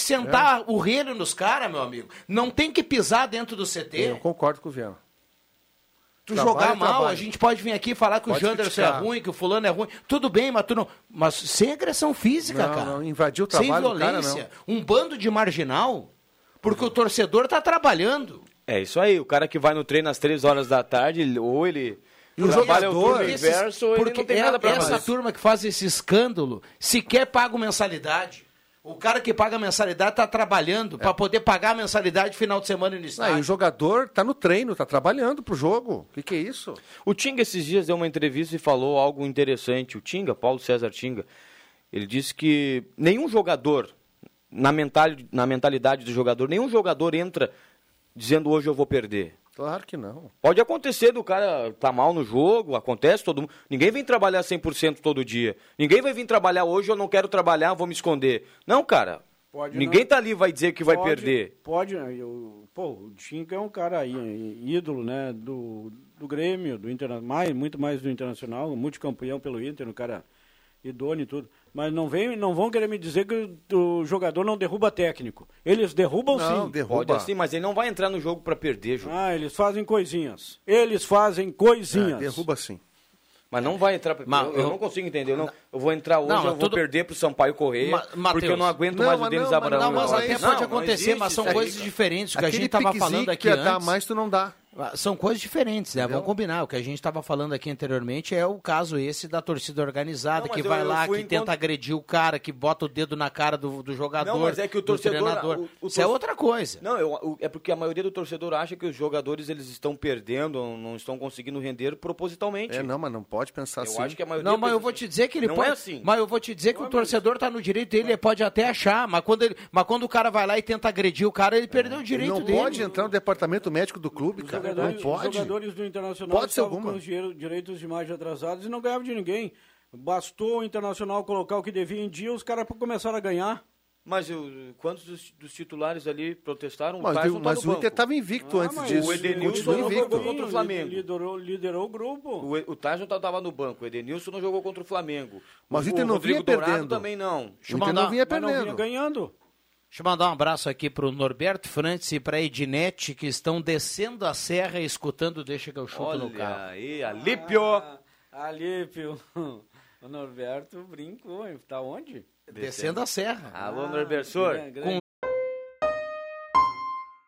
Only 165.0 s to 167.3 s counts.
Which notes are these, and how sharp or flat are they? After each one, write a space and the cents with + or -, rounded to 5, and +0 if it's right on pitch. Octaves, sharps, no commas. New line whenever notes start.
C5 -30
D#5 -15
C6 +0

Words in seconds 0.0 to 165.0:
sentar o relho nos caras, meu amigo. Não tem que pisar dentro do CT. Eu concordo com o Viana. Tu Trabalho jogar é mal, trabalho. a gente pode vir aqui falar que Pode o Janderson é ruim, que o fulano é ruim. Tudo bem, mas tu não. Mas sem agressão física, Não, cara. não, invadir o Sem trabalho do cara, violência. Um bando de marginal. Porque o torcedor tá trabalhando. É isso aí, o cara que vai no treino às três horas da tarde, ou ele E o o jogador, esses- inverso, porque não tem é- nada pra essa fazer. turma que faz esse escândalo sequer paga mensalidade. O cara que paga a mensalidade tá trabalhando É. pra poder pagar a mensalidade final de semana no Ah, estádio. o jogador tá no treino, tá trabalhando pro jogo. O que, que é isso? O Tinga esses dias deu uma entrevista e falou algo interessante. O Tinga, Paulo César Tinga, ele disse que nenhum jogador, na, mental, na mentalidade do jogador, nenhum jogador entra dizendo hoje eu vou perder. Claro que não. Pode acontecer do cara tá mal no jogo, acontece todo mundo. Ninguém vem trabalhar 100% todo dia. Ninguém vai vir trabalhar hoje, eu não quero trabalhar, vou me esconder. Não, cara. Pode Ninguém não. tá ali e vai dizer que vai Pode- perder. Pode, né, eu, pô, o Tinca é um cara aí, ídolo, né, do, do Grêmio, do Interna mais, muito mais do Internacional, multicampeão pelo Inter, um cara idôneo e tudo. Mas não, vem, não vão querer me dizer que o, jogador não derruba técnico. Eles derrubam Não, sim. derruba. Pode assim, mas ele não vai entrar no jogo pra perder, Ju. Ah, eles fazem coisinhas. Eles fazem coisinhas. É, derruba sim. Mas não vai entrar. Mas eu, eu eu- não consigo entender. Eu, não, eu vou entrar hoje, Não, eu vou tudo- perder pro Sampaio correr, Ma- Mateus. porque eu não aguento Não, mais o mas Denis não, mas Abraão. Não, mas até pode acontecer, existe mas são coisas diferentes. O que a gente tava falando que aqui dar antes. mais, tu não dá. Ah, São coisas diferentes, né? Vamos combinar. O que a gente estava falando aqui anteriormente é o caso esse da torcida organizada, Não, que mas eu- vai eu lá, que tenta contra- agredir o cara, que bota o dedo na cara do, do jogador. Não, mas é que o do torcedor- o- o Isso é outra coisa. Não, eu- é porque a maioria do torcedor acha que os jogadores eles estão perdendo, não estão conseguindo render propositalmente. É, não, mas não pode pensar eu assim. acho que a maioria Não, mas eu vou assim. te dizer que ele não pode. é assim. Mas eu vou te dizer que Não, o torcedor tá no direito dele, ele pode até achar, mas quando, ele, mas quando o cara vai lá e tenta agredir o cara, ele perdeu o direito não dele. pode entrar no departamento médico do clube, cara. Jogadores, Não os pode. jogadores do Internacional Pode ser estavam com os direitos de imagem atrasados e não ganhavam de ninguém. Bastou o Internacional colocar o que devia em dia, os caras começaram a ganhar. Mas eu- quantos dos, dos titulares ali protestaram? Mas, tá mas no o Inter estava invicto Ah, antes mas disso. o Edenilson não invicto. jogou contra o Flamengo. Liderou, liderou o grupo. O, o Tyson estava no banco, o Edenilson não jogou contra o Flamengo. Mas o Inter não Rodrigo vinha Dourado perdendo. também não. O Inter não vinha Mas não vinha perdendo. ganhando. Deixa eu mandar um abraço aqui pro Norberto Frantes e pra Ednete, que estão descendo a serra e escutando Deixa que eu chuto no Olha carro. aí, Alípio. Ah, Alípio. O Norberto brincou, hein? Tá onde? Descendo a serra. Alô, grande, grande. Com